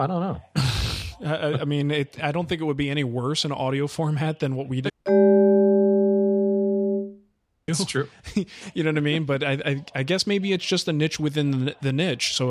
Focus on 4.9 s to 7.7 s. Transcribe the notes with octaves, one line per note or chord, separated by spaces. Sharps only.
G#3 G4 D5